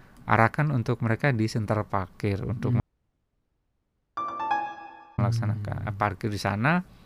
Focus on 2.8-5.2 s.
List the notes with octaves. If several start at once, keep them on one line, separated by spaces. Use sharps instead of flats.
D6
D6
A5
G#5